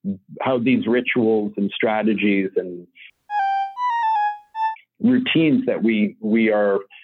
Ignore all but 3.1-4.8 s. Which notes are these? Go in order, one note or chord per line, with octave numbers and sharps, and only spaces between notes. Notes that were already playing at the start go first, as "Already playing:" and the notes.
G#5
G5
B5
A#5
A5
G#5
A5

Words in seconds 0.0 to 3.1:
how these rituals and strategies and